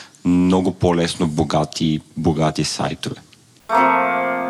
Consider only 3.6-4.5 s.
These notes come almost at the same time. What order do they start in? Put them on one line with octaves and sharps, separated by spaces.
A3 A#3 C3 F3